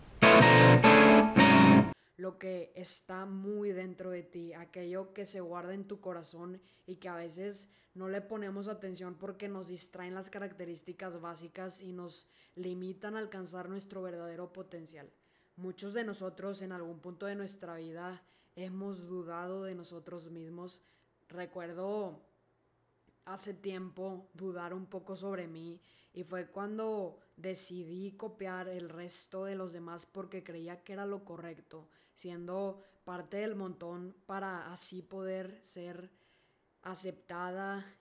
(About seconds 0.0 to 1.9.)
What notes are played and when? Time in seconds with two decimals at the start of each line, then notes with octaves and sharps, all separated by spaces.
0.23 A3 B3 E4 F4 C#5 D#5
0.40 B2 D3 F3 A#5
0.84 A3 C#4 D4 E4 G#4
1.36 C2 G#2 F#3 C#4 A#5